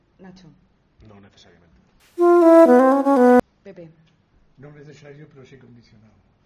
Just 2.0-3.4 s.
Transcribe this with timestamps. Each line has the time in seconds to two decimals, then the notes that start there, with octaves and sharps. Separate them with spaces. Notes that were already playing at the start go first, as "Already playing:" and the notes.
2.18 F4
2.42 E4
2.67 B3
2.79 C4
2.92 C#4
3.04 C#4
3.17 B3